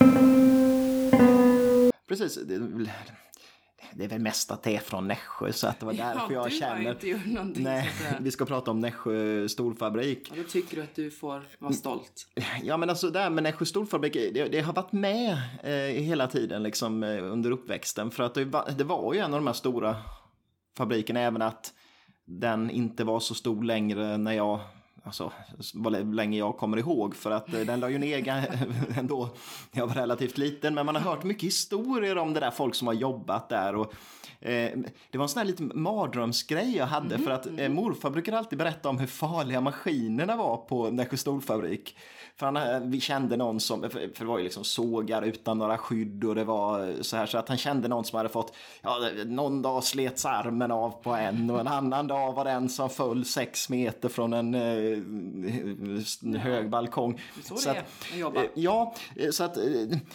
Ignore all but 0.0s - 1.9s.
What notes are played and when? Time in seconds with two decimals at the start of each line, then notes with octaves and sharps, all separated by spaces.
0.01 C4
0.16 C4
1.13 C4
1.19 B3